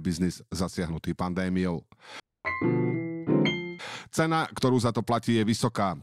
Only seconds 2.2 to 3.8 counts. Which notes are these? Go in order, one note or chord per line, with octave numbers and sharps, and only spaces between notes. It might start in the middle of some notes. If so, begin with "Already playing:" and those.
C6 B6 C7
B2 D3 F3
E3
D3 E3 F#3 G#3 C4 C#4
F3 C7 G7